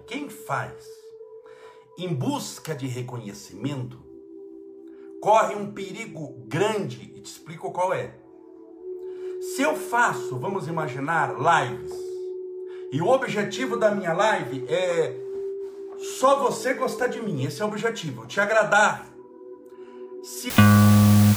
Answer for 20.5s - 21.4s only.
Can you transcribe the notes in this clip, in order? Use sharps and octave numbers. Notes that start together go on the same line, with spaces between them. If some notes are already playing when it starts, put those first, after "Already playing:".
G#2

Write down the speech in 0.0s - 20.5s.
quem faz em busca de reconhecimento corre um perigo grande e te explico qual é. Se eu faço, vamos imaginar, lives, e o objetivo da minha live é só você gostar de mim, esse é o objetivo, te agradar. Se